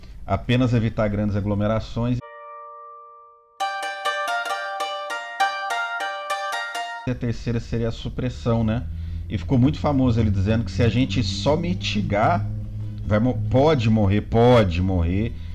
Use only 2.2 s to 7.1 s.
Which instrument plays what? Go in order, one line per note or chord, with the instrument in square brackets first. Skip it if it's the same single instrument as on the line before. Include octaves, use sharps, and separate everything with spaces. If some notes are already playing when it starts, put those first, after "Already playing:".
Already playing: [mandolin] A#4 D5
D5 G5
D5 G5
D5 G5
F5 A#5
F5
D5 G5
D5 G5
F5 A#5
D5 G5
F5 A#5
D5 G5
D5 G5
F5 A#5
F5 A#5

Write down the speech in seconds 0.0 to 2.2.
apenas evitar grandes aglomerações,